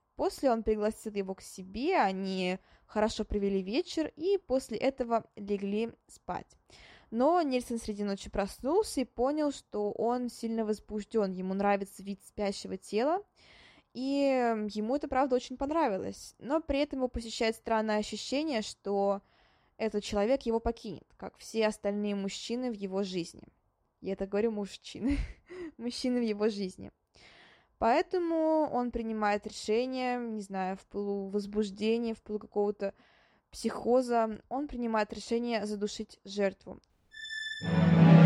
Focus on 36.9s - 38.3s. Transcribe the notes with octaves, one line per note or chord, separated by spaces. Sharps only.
A6
F#2 A2 E3 F#3
D#3 E3 G3 A#3 C#4 D4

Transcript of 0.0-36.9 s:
После он пригласил его к себе, они хорошо провели вечер и после этого легли спать. Но Нильсон среди ночи проснулся и понял, что он сильно возбужден, ему нравится вид спящего тела, и ему это, правда, очень понравилось. Но при этом его посещает странное ощущение, что этот человек его покинет, как все остальные мужчины в его жизни. Я это говорю мужчины, мужчины в его жизни. Поэтому он принимает решение, не знаю, в пылу возбуждения, в пылу какого-то психоза, он принимает решение задушить жертву.